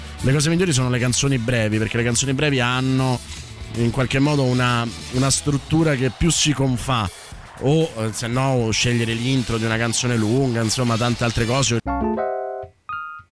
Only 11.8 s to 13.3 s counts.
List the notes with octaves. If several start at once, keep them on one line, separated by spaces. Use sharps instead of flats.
B1 C#4 F5 A5 C#6
A3 F4 G#4 A5
G4 C5 D#5 E5 F#5
D#6 F6